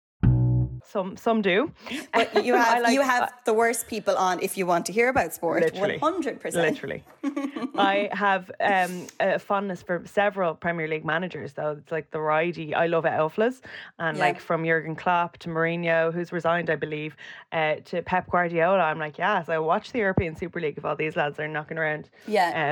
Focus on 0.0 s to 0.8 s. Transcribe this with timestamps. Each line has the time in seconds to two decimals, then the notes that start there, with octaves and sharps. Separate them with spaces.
0.23 B1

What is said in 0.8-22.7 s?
some some do. But you have like- you have the worst people on if you want to hear about sport. One hundred percent. Literally. I have um, a fondness for several Premier League managers, though. It's like the Ridey. I love it Elflas. And Yeah. like from Jurgen Klopp to Mourinho, who's resigned, I believe, uh, to Pep Guardiola. I'm like, yes, I watch the European Super League if all these lads are knocking around. Yeah.